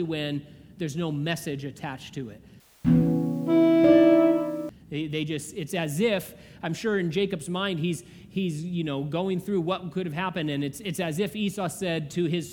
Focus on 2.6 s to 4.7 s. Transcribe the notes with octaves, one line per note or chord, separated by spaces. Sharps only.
E3 B3 C#4
E4
D#4 D5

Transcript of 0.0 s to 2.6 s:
when there's no message attached to it.